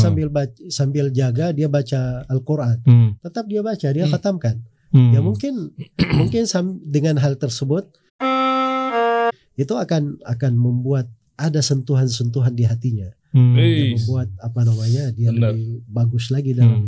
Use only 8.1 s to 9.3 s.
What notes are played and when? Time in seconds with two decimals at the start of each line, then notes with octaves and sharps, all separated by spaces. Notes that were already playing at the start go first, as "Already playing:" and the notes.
8.21 C4
8.92 A#3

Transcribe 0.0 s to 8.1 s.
sambil baca, sambil jaga dia baca Al-Qur'an. Hmm. Tetap dia baca, dia Hmm. khatamkan. Hmm. Ya mungkin mungkin sam- dengan hal tersebut